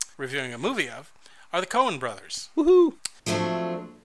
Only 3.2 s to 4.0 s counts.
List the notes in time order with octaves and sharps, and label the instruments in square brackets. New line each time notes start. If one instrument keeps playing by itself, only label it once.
[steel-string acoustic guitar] F3 F#3 A3 C4 D4